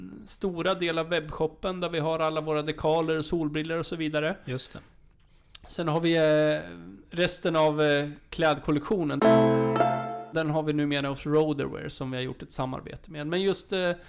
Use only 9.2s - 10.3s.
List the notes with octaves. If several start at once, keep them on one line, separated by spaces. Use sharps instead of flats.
C2 A3 C4 E4
A4 F5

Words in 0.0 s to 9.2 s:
stora del av webbshoppen där vi har alla våra dekaler och solbriller och så vidare. Just det. Sen har vi eh, resten av klädkollektionen.